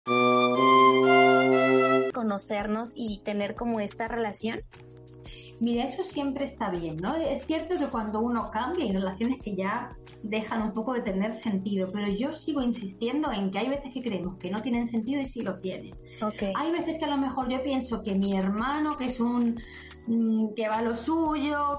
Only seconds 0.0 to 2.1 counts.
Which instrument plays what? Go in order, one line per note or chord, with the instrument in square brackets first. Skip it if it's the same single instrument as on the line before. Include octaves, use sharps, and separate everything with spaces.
[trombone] B2 [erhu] D6
[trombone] C3 [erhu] C6
[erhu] F5
E5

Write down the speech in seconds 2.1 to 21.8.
conocernos y tener como esta relación. Mira, eso siempre está bien, ¿no? Es cierto que cuando uno cambia hay relaciones que ya dejan un poco de tener sentido, pero yo sigo insistiendo en que hay veces que creemos que no tienen sentido y sí lo tienen. Okay. Hay veces que a lo mejor yo pienso que mi hermano, que es un mm, que va a lo suyo,